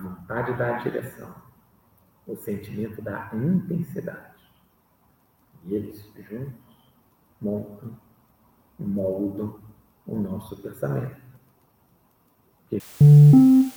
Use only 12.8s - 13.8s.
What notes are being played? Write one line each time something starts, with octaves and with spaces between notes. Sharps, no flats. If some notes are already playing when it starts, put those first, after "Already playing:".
D3
C4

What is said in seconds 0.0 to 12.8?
vontade dá a direção, o sentimento dá a intensidade. E eles juntos montam, moldam o nosso pensamento, que